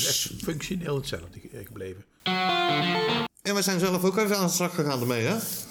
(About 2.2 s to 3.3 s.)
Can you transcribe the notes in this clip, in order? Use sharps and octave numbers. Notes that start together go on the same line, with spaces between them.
F#3
F4
D3
F3
A4
D2 A#3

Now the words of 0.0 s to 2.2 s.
is echt functioneel hetzelfde gebleven.